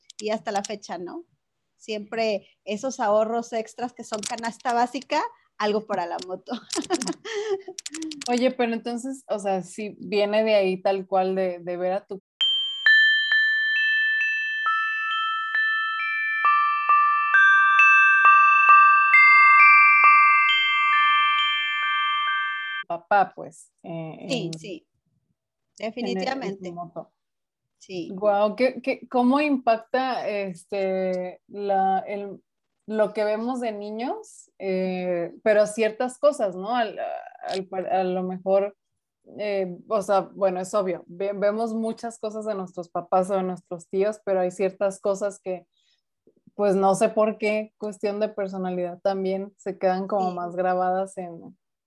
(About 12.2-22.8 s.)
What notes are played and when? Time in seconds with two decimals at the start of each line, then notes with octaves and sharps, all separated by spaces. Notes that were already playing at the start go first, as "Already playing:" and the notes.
12.41 G7
12.86 A6
13.32 A6
13.76 E7
14.21 E7
14.66 E6
15.11 G7
15.55 A6
16.00 D7
16.45 D6
16.89 D6
17.34 G6
17.79 E7
18.25 D6
18.69 D6
19.14 C7
19.59 D7
20.04 D6
20.49 G7
20.93 A6
21.39 G7
21.83 G6
22.27 G6